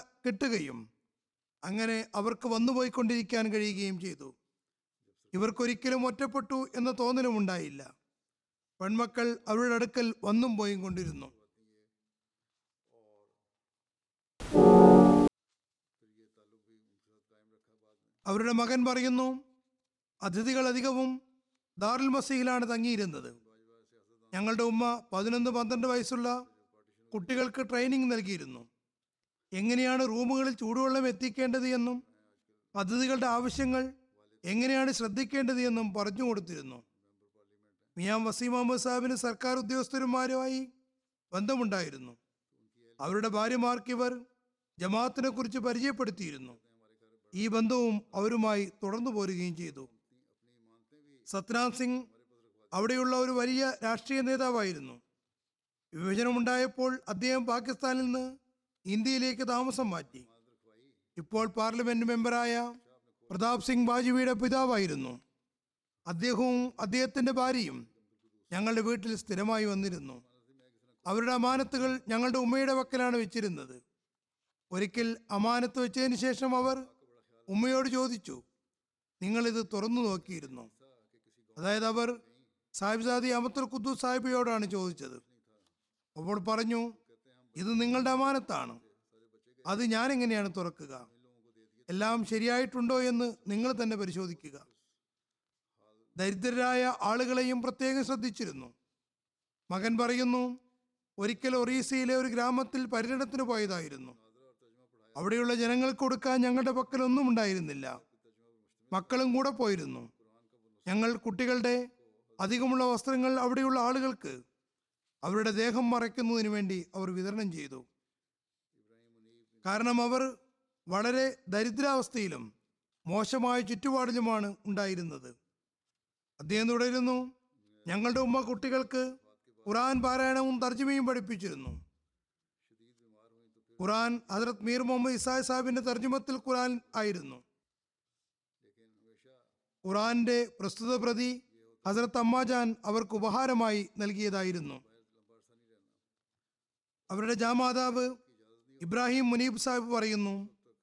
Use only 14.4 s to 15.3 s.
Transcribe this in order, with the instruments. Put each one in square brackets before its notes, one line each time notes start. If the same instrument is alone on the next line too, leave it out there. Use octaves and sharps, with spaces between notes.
[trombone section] D3 F3 F#3 A#3 D4 G#4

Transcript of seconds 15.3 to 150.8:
അവരുടെ മകൻ പറയുന്നു അതിഥികൾ അധികവും ദാറുൽ മസീഹിലാണ് തങ്ങിയിരുന്നത്. ഞങ്ങളുടെ ഉമ്മ പതിനൊന്ന് പന്ത്രണ്ട് വയസ്സുള്ള കുട്ടികൾക്ക് ട്രെയിനിങ് നൽകിയിരുന്നു. എങ്ങനെയാണ് റൂമുകളിൽ ചൂടുവെള്ളം എത്തിക്കേണ്ടത് എന്നും അതിഥികളുടെ ആവശ്യങ്ങൾ എങ്ങനെയാണ് ശ്രദ്ധിക്കേണ്ടത് എന്നും പറഞ്ഞു കൊടുത്തിരുന്നു. മിയാം വസീം അഹമ്മദ് സാഹിബിന് സർക്കാർ ഉദ്യോഗസ്ഥരുമാരുമായി ബന്ധമുണ്ടായിരുന്നു. അവരുടെ ഭാര്യമാർക്ക് ഇവർ ജമാഅത്തിനെ കുറിച്ച് പരിചയപ്പെടുത്തിയിരുന്നു. ഈ ബന്ധവും അവരുമായി തുടർന്നു പോരുകയും ചെയ്തു. സത്നാം സിംഗ് അവിടെയുള്ള ഒരു വലിയ രാഷ്ട്രീയ നേതാവായിരുന്നു. വിഭജനമുണ്ടായപ്പോൾ അദ്ദേഹം പാകിസ്ഥാനിൽ നിന്ന് ഇന്ത്യയിലേക്ക് താമസം മാറ്റി. ഇപ്പോൾ പാർലമെന്റ് മെമ്പറായ പ്രതാപ് സിംഗ് ബാജുവിയുടെ പിതാവായിരുന്നു. അദ്ദേഹവും അദ്ദേഹത്തിന്റെ ഭാര്യയും ഞങ്ങളുടെ വീട്ടിൽ സ്ഥിരമായി വന്നിരുന്നു. അവരുടെ അമാനത്തുകൾ ഞങ്ങളുടെ ഉമ്മയുടെ വക്കലാണ് വെച്ചിരുന്നത്. ഒരിക്കൽ അമാനത്ത് വെച്ചതിന് ശേഷം അവർ ഉമ്മയോട് ചോദിച്ചു നിങ്ങളിത് തുറന്നു നോക്കിയിരുന്നു? അതായത് അവർ സാഹിബ്സാദി അമത്തുൽ ഖുദ്ദൂസ് സാഹിബിയോടാണ് ചോദിച്ചത്. അപ്പോൾ പറഞ്ഞു ഇത് നിങ്ങളുടെ അമാനത്താണ്. അത് ഞാൻ എങ്ങനെയാണ് തുറക്കുക? എല്ലാം ശരിയായിട്ടുണ്ടോ എന്ന് നിങ്ങൾ തന്നെ പരിശോധിക്കുക. ദരിദ്രരായ ആളുകളെയും പ്രത്യേകം ശ്രദ്ധിച്ചിരുന്നു. മകൻ പറയുന്നു ഒരിക്കൽ ഒറീസയിലെ ഒരു ഗ്രാമത്തിൽ പര്യടനത്തിന് പോയതായിരുന്നു. അവിടെയുള്ള ജനങ്ങൾക്ക് കൊടുക്കാൻ ഞങ്ങളുടെ പക്കലൊന്നും ഉണ്ടായിരുന്നില്ല. മക്കളും കൂടെ പോയിരുന്നു. ഞങ്ങൾ കുട്ടികളുടെ അധികമുള്ള വസ്ത്രങ്ങൾ അവിടെയുള്ള ആളുകൾക്ക് അവരുടെ ദേഹം മറയ്ക്കുന്നതിന് വേണ്ടി അവർ വിതരണം ചെയ്തു. കാരണം അവർ വളരെ ദരിദ്രാവസ്ഥയിലും മോശമായ ചുറ്റുപാടിലുമാണ് ഉണ്ടായിരുന്നത്. അദ്ദേഹം തുടരുന്നു ഞങ്ങളുടെ ഉമ്മ കുട്ടികൾക്ക് ഖുറാൻ പാരായണവും തർജമയും പഠിപ്പിച്ചിരുന്നു. ഖുറാൻ ഹജറത് മീർ മുഹമ്മദ് ഇസായ സാഹിബിന്റെ തർജമത്തിൽ ഖുറാൻ ആയിരുന്നു. ഖുറാന്റെ പ്രസ്തുത പ്രതി ഹസരത്ത് അമ്മാജാൻ അവർക്ക് ഉപഹാരമായി നൽകിയതായിരുന്നു. അവരുടെ ജാമാതാവ് ഇബ്രാഹിം മുനീബ് സാഹിബ് പറയുന്നു